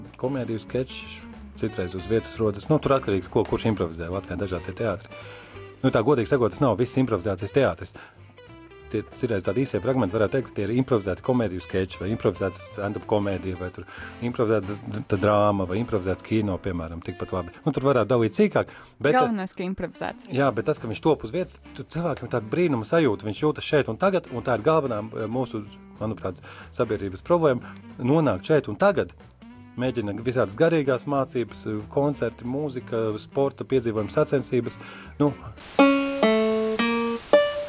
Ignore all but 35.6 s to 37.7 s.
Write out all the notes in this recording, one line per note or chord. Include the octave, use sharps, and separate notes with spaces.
C#4
A3
A#3
D5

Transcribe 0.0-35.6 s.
komēdiju sketčs, citreiz uz vietas rodas, nu, tur atkarīgs, ko kurš improvizē Latvijā dažādi teātri. Nu, tā godīgi sakot, tas nav viss improvizācijas teātris. Tie ir tādi īsie fragmenti, varētu teikt, ka tie ir improvizēti komēdiju sketči vai improvizēta stand-up komēdija vai improvizēta drāma vai improvizēts kino, piemēram, tikpat labi. Nu, tur varētu dalīt sīkāk. Bet, Galvenais, ka improvizēts. Jā, bet tas, ka viņš top uz vietas, tur cilvēkam ir tāda brīnuma sajūta, viņš jūtas šeit un tagad, un tā ir galvenā mūsu, manuprāt, sabiedrības problēma- nonākt šeit un tagad mēģina visādas garīgās mācības, koncerti, mūzika, sporta piedzīvojuma sacensības. Nu,